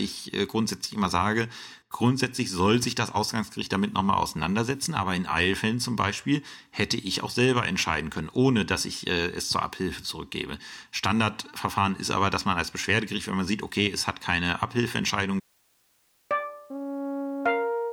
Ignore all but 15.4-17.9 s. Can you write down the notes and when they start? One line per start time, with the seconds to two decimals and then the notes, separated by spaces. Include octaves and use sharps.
16.31 D5
16.71 C#4
17.46 A#4 F5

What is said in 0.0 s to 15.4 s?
ich äh, grundsätzlich immer sage, grundsätzlich soll sich das Ausgangsgericht damit nochmal auseinandersetzen, aber in Eilfällen zum Beispiel hätte ich auch selber entscheiden können, ohne dass ich äh, es zur Abhilfe zurückgebe. Standardverfahren ist aber, dass man als Beschwerdegericht, wenn man sieht, okay, es hat keine Abhilfeentscheidung